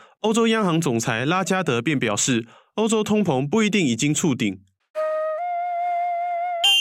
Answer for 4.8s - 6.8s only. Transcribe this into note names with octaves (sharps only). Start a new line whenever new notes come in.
D#5
F5
G5 F7 G7